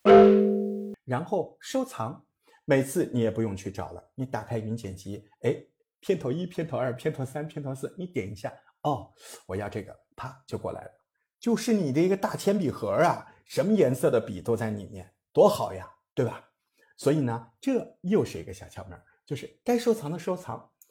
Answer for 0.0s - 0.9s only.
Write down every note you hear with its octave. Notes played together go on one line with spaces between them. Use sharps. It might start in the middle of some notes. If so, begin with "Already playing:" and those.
G#3 G4 A4 B4 F5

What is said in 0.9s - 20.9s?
然后收藏，每次你也不用去找了，你打开云剪辑，哎，片头一、片头二、片头三、片头四，你点一下，哦，我要这个，啪就过来了，就是你的一个大铅笔盒啊，什么颜色的笔都在里面，多好呀，对吧？所以呢，这又是一个小窍门，就是该收藏的收藏。